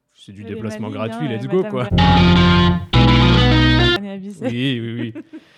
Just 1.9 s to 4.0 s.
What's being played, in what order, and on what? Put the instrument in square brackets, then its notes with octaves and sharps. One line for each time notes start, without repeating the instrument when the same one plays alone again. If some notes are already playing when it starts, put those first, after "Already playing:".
Already playing: [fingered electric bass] G1 F2 C3
[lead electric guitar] C#3
F3
F3
[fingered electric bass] B1 B2 G#3 [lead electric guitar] E3
[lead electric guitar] E3
F3
A#3
B3
D#4
F4